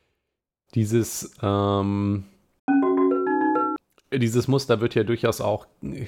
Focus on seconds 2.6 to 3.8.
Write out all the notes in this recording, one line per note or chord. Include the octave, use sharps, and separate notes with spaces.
C#4
F#4
F#4
B4
D#4
D#4
B4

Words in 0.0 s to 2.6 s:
Dieses, ähm,